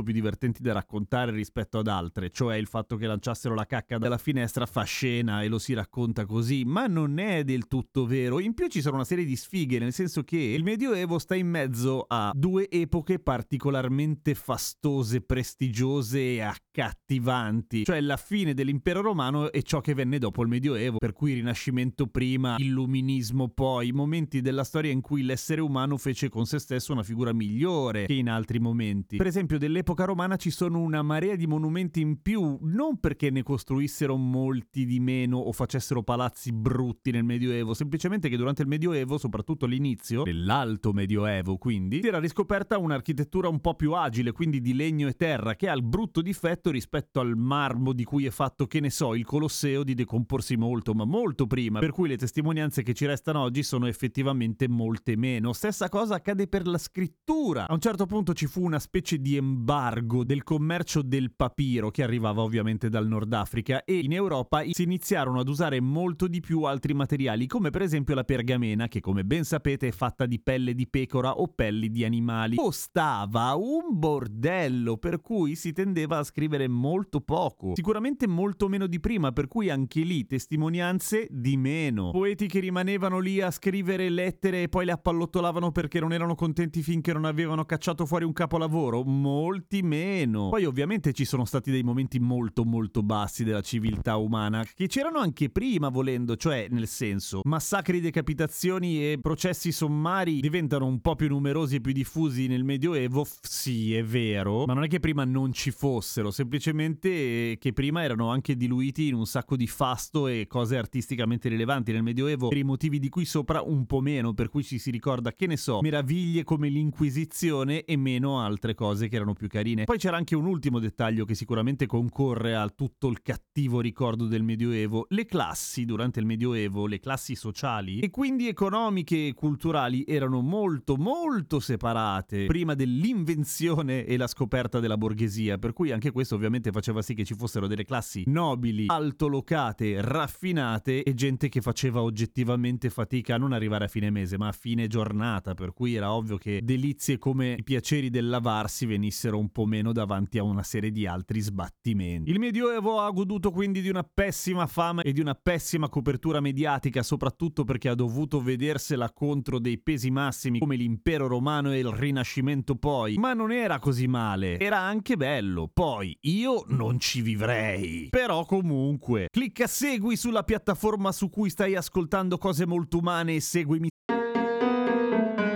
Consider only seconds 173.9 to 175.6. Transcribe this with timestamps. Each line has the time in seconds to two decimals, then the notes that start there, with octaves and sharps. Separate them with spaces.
174.09 A#3
174.35 A#3
174.61 B3
174.87 A#3
175.12 A3
175.38 G#3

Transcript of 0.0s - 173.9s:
più divertenti da raccontare rispetto ad altre, cioè il fatto che lanciassero la cacca dalla finestra fa scena e lo si racconta così, ma non è del tutto vero. In più ci sono una serie di sfighe, nel senso che il Medioevo sta in mezzo a due epoche particolarmente fastose, prestigiose e accattivanti, cioè la fine dell'impero romano e ciò che venne dopo il Medioevo, per cui Rinascimento prima, Illuminismo poi, momenti della storia in cui l'essere umano fece con se stesso una figura migliore che in altri momenti. Per esempio, dell'epoca romana ci sono una marea di monumenti in più, non perché ne costruissero molti di meno o facessero palazzi brutti nel Medioevo, semplicemente che durante il Medioevo, soprattutto all'inizio, nell'alto Medioevo quindi, si era riscoperta un'architettura un po' più agile, quindi di legno e terra, che ha il brutto difetto rispetto al marmo di cui è fatto, che ne so, il Colosseo di decomporsi molto, ma molto prima, per cui le testimonianze che ci restano oggi sono effettivamente molte meno. Stessa cosa accade per la scrittura. A un certo punto ci fu una specie di embargo del commercio del papiro che arrivava ovviamente dal Nord Africa e in Europa si iniziarono ad usare molto di più altri materiali, come per esempio la pergamena, che come ben sapete è fatta di pelle di pecora o pelli di animali. Costava un bordello, per cui si tendeva a scrivere molto poco. Sicuramente molto meno di prima, per cui anche lì testimonianze di meno. Poeti che rimanevano lì a scrivere lettere e poi le appallottolavano perché non erano contenti finché non avevano cacciato fuori un capolavoro, molti meno. Poi ovviamente ci sono stati dei momenti molto molto bassi della civiltà umana, che c'erano anche prima volendo, cioè nel senso, massacri, decapitazioni e processi sommari diventano un po' più numerosi e più diffusi nel Medioevo, sì è vero, ma non è che prima non ci fossero, semplicemente che prima erano anche diluiti in un sacco di fasto e cose artisticamente rilevanti nel Medioevo, per i motivi di cui sopra un po' meno, per cui ci si ricorda, che ne so, meraviglie come l'Inquisizione e meno altre cose che erano più carine. Poi c'era anche un ultimo dettaglio che sicuramente concorre a tutto il cattivo ricordo del Medioevo, le classi durante il Medioevo, le classi sociali e quindi economiche e culturali erano molto molto separate prima dell'invenzione e la scoperta della borghesia, per cui anche questo ovviamente faceva sì che ci fossero delle classi nobili, altolocate, raffinate e gente che faceva oggettivamente fatica a non arrivare a fine mese, ma a fine giornata, per cui era ovvio che delizie come i piaceri del lavarsi venissero un po' meno davanti a una serie di altri sbattimenti. Il Medioevo ha goduto quindi di una pessima fama e di una pessima copertura mediatica, soprattutto perché ha dovuto vedersela contro dei pesi massimi come l'impero romano e il rinascimento poi. Ma non era così male, era anche bello. Poi io non ci vivrei. Però comunque, clicca segui sulla piattaforma su cui stai ascoltando cose molto umane e seguimi